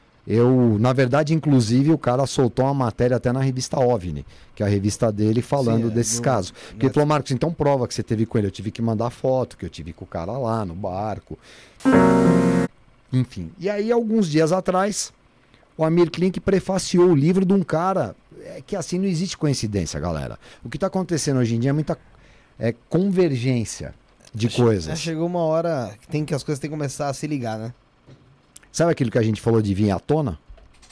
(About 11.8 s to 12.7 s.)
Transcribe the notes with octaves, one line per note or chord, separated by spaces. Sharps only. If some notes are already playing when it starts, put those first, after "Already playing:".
C4
C2 F#3 A#3
F3